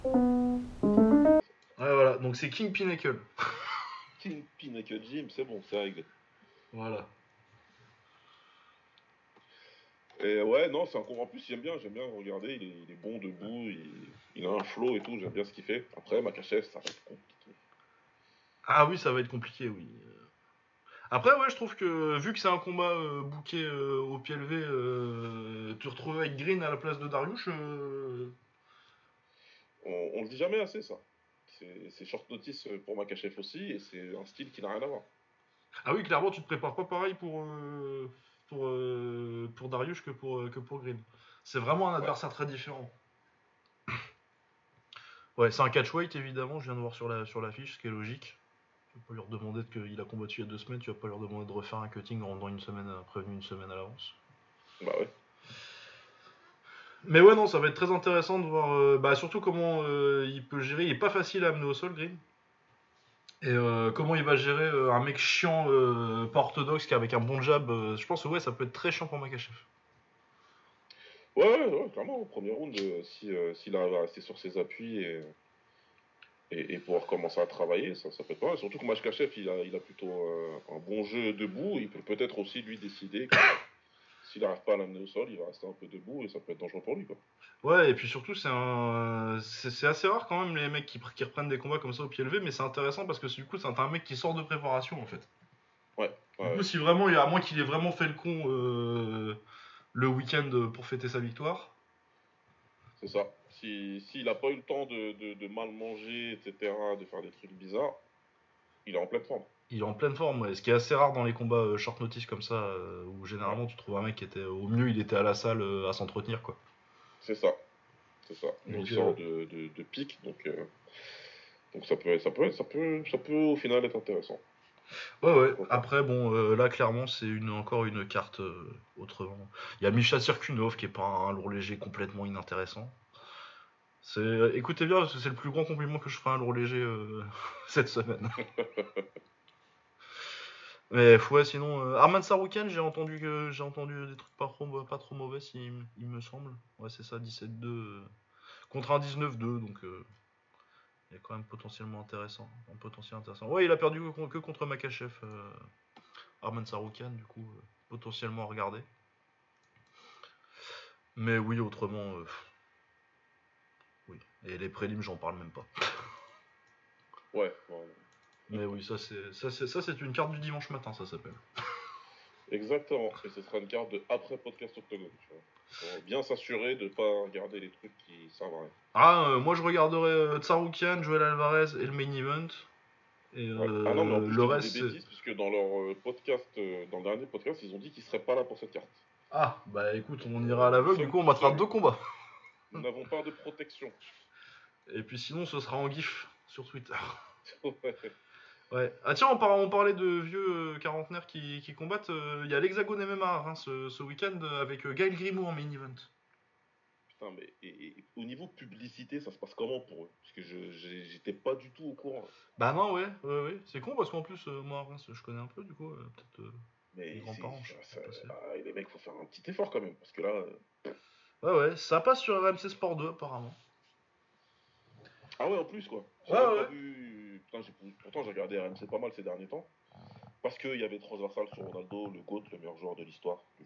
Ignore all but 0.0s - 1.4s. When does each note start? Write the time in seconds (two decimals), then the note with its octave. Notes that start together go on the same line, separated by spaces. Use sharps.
0.04 C4
0.14 B3
0.83 G#3
0.97 A3
1.11 D4
1.25 D#4